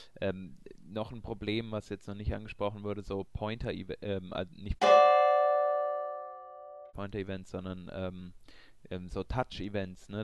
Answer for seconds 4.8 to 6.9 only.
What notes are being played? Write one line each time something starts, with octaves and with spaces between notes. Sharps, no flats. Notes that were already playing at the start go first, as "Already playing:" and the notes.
F#4 C5 D5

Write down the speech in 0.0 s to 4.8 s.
ähm, noch ein Problem, was jetzt noch nicht angesprochen wurde, so Pointer, ähm, also nicht